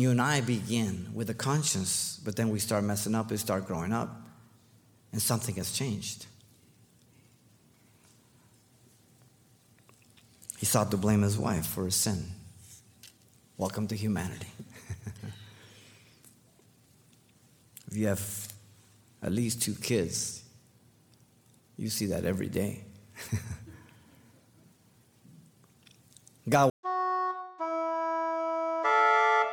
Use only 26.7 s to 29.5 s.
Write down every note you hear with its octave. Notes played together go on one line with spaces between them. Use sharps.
F#4
E4
A4 D5 E5 F5